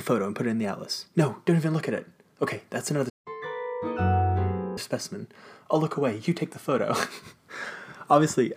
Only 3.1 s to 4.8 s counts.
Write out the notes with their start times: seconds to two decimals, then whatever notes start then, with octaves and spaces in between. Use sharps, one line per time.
3.27 A4 C6
3.42 A#4 B4 D6 A6 B6
3.82 A#3 D#4 E4 A4 D#5
3.96 F#2 F#5 E6 F#6
4.36 A3 B3 C4 G4 G#4